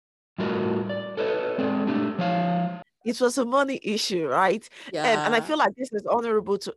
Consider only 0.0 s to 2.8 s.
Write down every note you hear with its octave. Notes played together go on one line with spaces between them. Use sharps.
A2 G3 F4 F#4 A#4 D#5
D5
A4 B4 C#5 D#5
G#3 C4 G#4 D5
A3 D4 G4 A4
F3 C#5 F5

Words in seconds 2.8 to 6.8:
It was a money issue, right? Yeah. And, and I feel like this is honorable to.